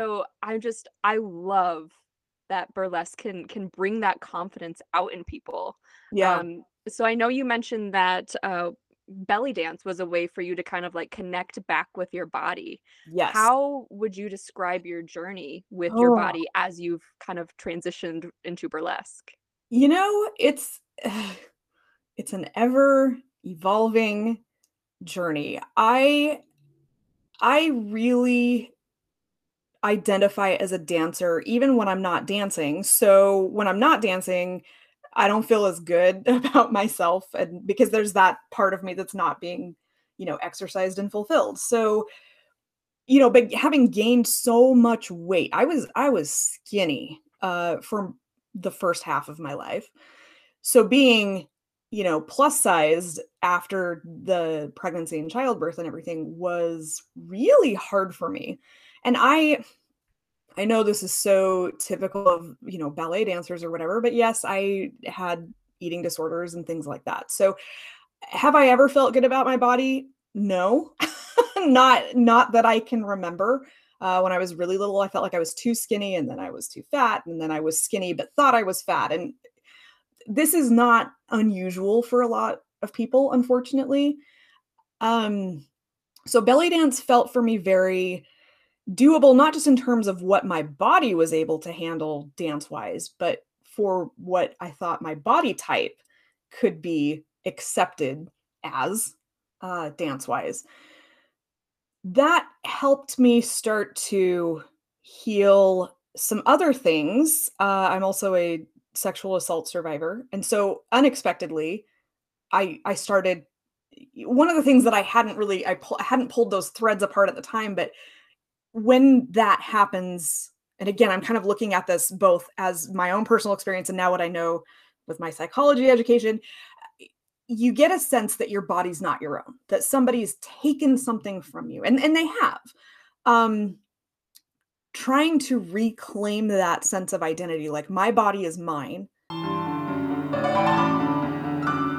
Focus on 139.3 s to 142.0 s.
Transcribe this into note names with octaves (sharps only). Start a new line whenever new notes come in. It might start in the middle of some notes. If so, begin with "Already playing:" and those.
Already playing: E3 A5 C6
G2
D3
F#2
D3
A2 D5
D5 F#5
E3 G5 B5
A5 C6
F#2 B5 D6
D3
E2
D3
E6
F#2 D6 F#6